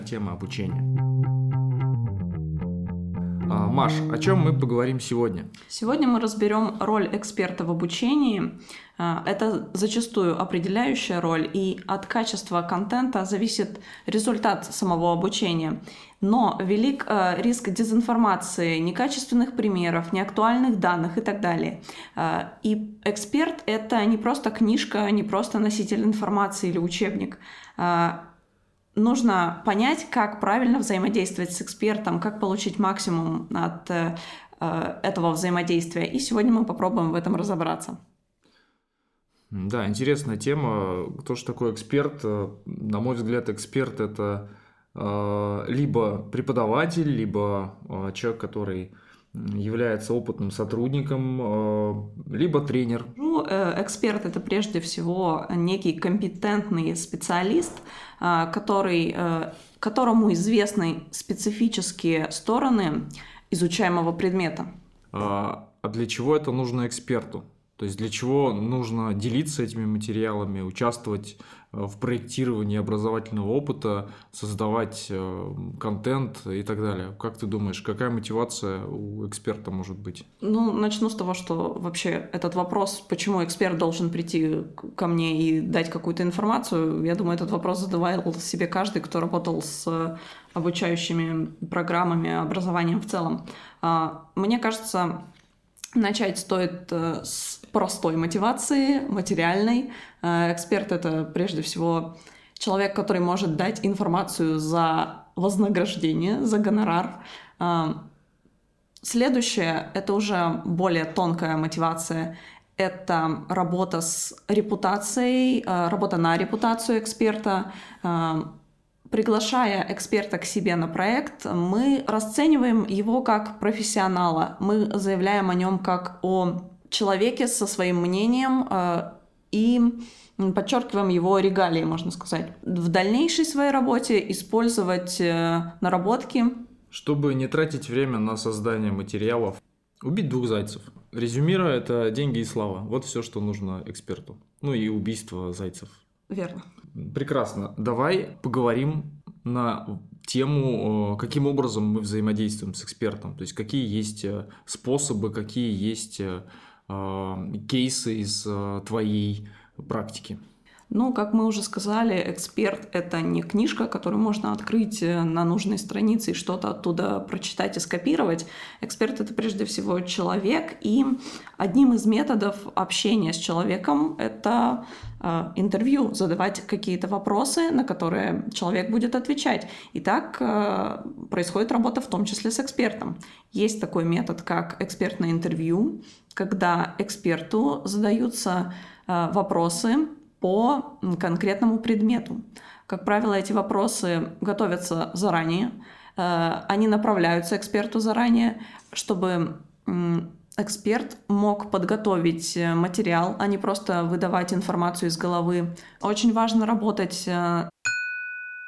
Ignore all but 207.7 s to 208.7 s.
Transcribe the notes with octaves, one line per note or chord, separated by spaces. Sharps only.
F#6 D#7